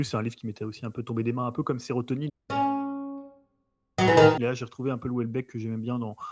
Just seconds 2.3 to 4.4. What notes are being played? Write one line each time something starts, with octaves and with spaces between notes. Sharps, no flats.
C#4
F#3
E3
D#3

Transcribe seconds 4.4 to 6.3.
Là j'ai retrouvé un peu le Welbeck que j'aimais bien dans,